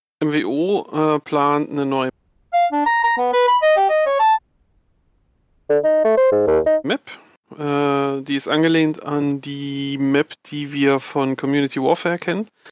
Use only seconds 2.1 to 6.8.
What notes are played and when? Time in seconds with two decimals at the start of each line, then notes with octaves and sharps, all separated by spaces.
2.53 F5
2.72 D4
2.86 A#5
3.04 A#5
3.18 B3
3.34 B4
3.48 B5
3.63 D#5
3.77 G4
3.89 D#5
4.06 C#5
4.20 A5
5.70 D3
5.84 D#4
6.05 A3
6.17 C5
6.32 G#2
6.47 D#2
6.66 D#4